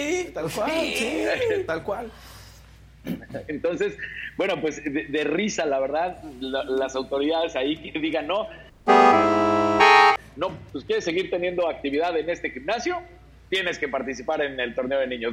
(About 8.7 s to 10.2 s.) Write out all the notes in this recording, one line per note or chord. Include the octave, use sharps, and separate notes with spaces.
G3 A3 B3 G4 G#4
G#2 E4
G#4 A4 G5 G#5 A#5 C#6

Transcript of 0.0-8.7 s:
chocolate. Sí, tal cual, sí, tal cual. Entonces, bueno, pues de, de risa, la verdad, la- las autoridades ahí que digan, no,